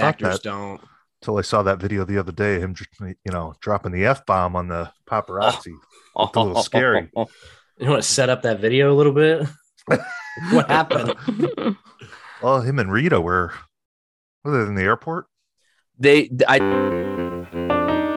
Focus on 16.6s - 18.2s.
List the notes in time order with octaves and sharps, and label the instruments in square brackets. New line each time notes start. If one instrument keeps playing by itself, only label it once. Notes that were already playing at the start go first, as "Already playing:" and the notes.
Already playing: [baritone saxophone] G2
[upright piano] C4
[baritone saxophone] F2
G2
F2
F2
F2
[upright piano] D4
D#4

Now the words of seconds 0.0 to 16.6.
thought actors that don't. until I saw that video the other day. Him, you know, dropping the f bomb on the paparazzi. Looked a little scary. You want to set up that video a little bit? what happened? Well, him and Rita were, were they in the airport? They, I